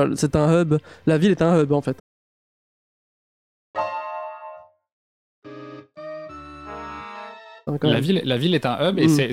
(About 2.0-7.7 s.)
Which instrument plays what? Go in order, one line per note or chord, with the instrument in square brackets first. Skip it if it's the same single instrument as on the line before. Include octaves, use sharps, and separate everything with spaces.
[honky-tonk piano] C#5 D#5 F5 A5 C6
[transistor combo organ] C3 D4 D#4 [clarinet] G#4
[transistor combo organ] D#3 D6 [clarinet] D#5
[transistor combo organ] D2 D3 [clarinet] F#4 [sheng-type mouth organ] E6
[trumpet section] G#3 A#3
[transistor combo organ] A4 E5 A#5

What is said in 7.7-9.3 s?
hein, quand La même. ville, la ville est un hub et Mm.